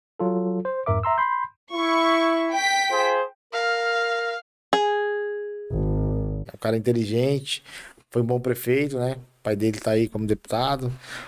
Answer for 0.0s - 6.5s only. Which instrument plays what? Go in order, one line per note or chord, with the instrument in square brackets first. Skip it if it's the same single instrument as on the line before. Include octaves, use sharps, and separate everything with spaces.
[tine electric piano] F#3 F4 A4
C5
F2 G#2 A#4 E5 D6
E5 A#5 C6 E6
B5 C6 G6
[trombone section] E4 [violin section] C#6
[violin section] G5 B6
[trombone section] F4 G#4 C5
[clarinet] A#4 [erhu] F5
[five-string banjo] G#4
[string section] G#1